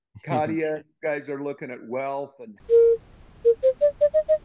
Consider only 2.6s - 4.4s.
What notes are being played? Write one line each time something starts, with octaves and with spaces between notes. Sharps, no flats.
A#4
A#4
C5
D5
D5
D#5
D#5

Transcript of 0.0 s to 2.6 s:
Katia, you guys are looking at wealth and